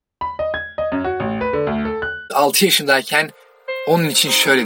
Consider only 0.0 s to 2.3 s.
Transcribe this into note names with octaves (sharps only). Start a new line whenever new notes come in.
B5
D#5
G#6
D#5
F#2
F#4
A1
B4
D3
D2
A4
F#6